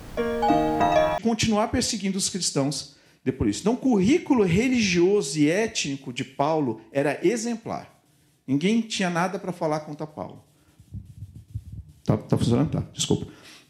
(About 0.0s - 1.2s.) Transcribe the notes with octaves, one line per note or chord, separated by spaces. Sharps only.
A#3 D#5
G#5
D#3 F5
F2 F5
F5
D#5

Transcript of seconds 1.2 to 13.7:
continuar perseguindo os cristãos depois disso. Então, o currículo religioso e étnico de Paulo era exemplar. Ninguém tinha nada para falar contra Paulo. Tá, tá funcionando? Tá, desculpa.